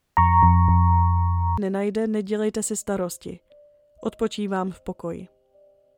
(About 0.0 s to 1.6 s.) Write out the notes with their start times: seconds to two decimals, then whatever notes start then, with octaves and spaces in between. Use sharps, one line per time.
0.17 F2 A#5 C#6
0.43 F2
0.68 F2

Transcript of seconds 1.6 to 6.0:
nenajde, nedělejte si starosti. Odpočívám v pokoji.